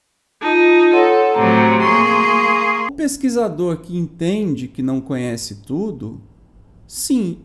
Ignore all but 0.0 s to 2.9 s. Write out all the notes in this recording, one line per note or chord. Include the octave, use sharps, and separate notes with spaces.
D#4 F4 A5
A4 C#5 F#5 C6
A2 C3 F#3 A#5
A#3 G#4 C6 C#6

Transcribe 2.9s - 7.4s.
pesquisador que entende que não conhece tudo, sim,